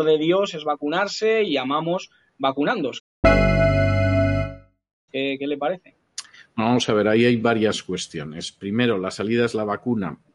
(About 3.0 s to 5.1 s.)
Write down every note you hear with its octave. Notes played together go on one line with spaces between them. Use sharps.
G1 C#4 E5 F#6 C7 D#7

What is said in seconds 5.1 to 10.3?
¿Qué, qué le parece? Vamos a ver, ahí hay varias cuestiones. Primero, la salida es la vacuna,